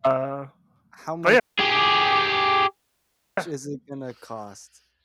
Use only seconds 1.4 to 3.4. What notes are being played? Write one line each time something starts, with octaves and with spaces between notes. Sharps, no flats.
G4 G#4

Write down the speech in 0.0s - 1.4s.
uh, How Oh, yeah.